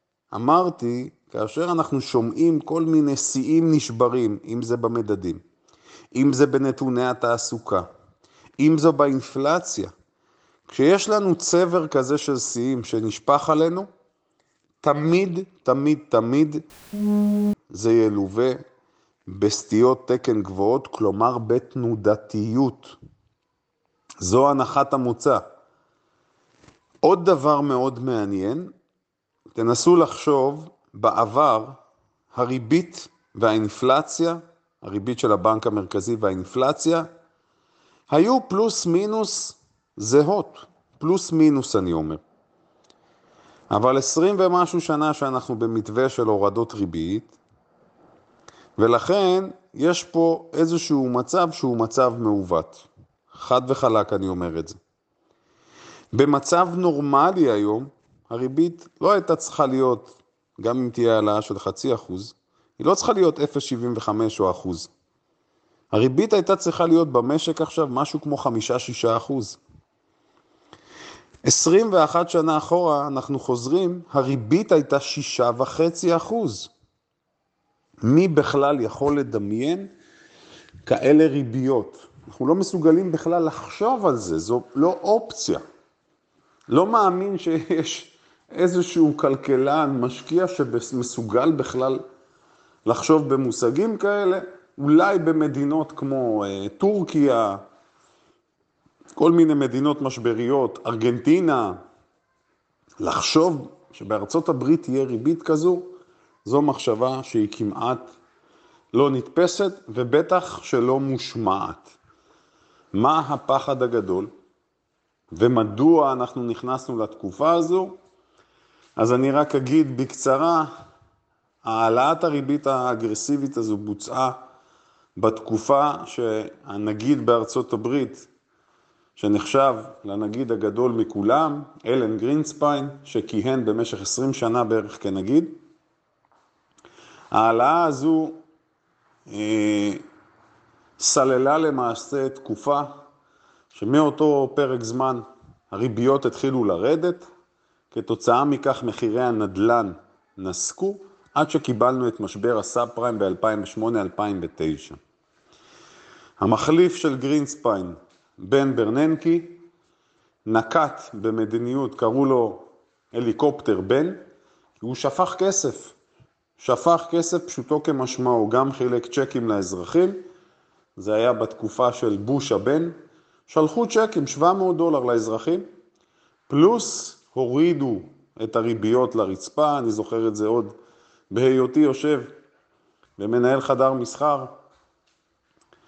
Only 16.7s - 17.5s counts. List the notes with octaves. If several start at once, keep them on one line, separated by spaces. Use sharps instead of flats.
G#3